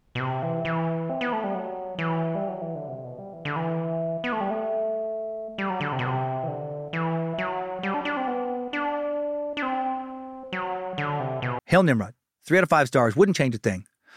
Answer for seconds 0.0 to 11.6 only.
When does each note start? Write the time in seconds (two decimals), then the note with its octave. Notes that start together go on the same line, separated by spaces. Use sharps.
0.15 B2
0.20 C3
0.43 E3
0.65 E3
1.10 C4
1.21 B3
1.33 A3
1.44 G3
1.55 F#3
1.99 E3
2.35 G3
2.49 F#3
2.62 E3
2.75 D3
2.88 C3
3.04 B2
3.18 G3
3.33 E3
3.45 D3
3.56 E3
4.24 B3
4.32 A3
4.41 G3
4.50 A3
5.58 G3
5.70 F#3
5.81 D3
5.92 C3
5.99 B2
6.06 C3
6.43 E3
6.48 D3
6.93 E3
7.38 F#3
7.83 G3
7.94 D4
8.05 D4
8.17 C4
8.27 B3
8.73 D4
9.57 D4
9.62 C4
10.53 F#3
10.98 D3
11.20 C3
11.42 B2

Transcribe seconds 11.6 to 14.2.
Hail Nimrod. Three out of five stars. Wouldn't change a thing.